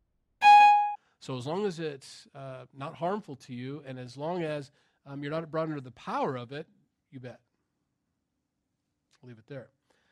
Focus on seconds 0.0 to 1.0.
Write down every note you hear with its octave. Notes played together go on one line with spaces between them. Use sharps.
G#5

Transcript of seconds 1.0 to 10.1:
So, as long as it's uh, not harmful to you, and as long as um, you're not brought under the power of it, you bet. I'll leave it there.